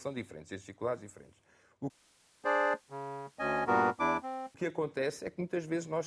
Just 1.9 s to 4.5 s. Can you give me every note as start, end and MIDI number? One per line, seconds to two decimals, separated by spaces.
2.45 2.73 62
2.45 2.73 68
2.45 2.73 72
2.45 2.73 74
2.90 3.26 49
3.39 3.64 38
3.39 3.64 61
3.39 3.64 75
3.39 3.64 80
3.67 3.90 43
3.67 3.90 46
3.67 3.90 59
3.67 3.90 66
3.67 3.90 70
3.99 4.17 40
3.99 4.17 62
3.99 4.17 64
3.99 4.17 86
4.23 4.46 60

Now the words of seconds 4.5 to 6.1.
que acontece é que muitas vezes nós